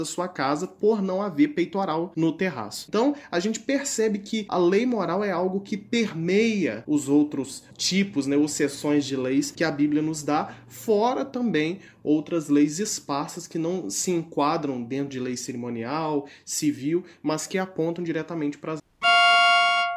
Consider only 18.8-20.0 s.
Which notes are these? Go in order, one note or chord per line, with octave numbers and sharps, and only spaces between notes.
F5 C#6